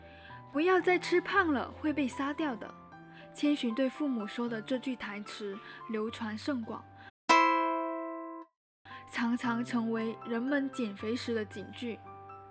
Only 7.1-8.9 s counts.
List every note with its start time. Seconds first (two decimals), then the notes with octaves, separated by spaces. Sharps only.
7.29 E4 C5